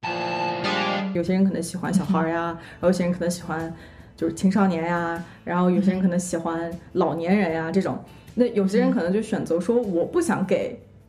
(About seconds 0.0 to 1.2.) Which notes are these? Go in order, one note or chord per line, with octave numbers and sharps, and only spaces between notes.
D2 A#2 E3 F3 A5
D#2 G3 G#3 D4 G4 F5